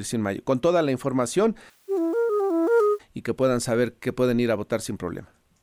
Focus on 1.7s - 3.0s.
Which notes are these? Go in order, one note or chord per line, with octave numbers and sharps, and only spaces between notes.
G4
E4
A#4
G#4
G4
E4
A#4
G#4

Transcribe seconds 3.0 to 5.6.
y que puedan saber que pueden ir a votar sin problema.